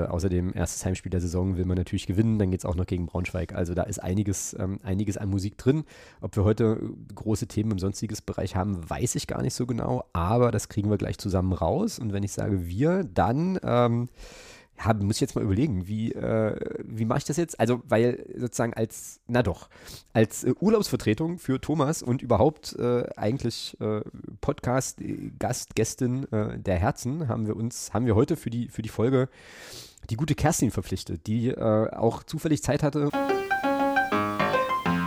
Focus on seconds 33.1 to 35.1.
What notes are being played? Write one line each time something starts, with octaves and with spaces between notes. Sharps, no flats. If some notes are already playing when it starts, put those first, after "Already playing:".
C#4
G4
G5
C#4
C#4
G5
G#2
G#1
C5
C6
F2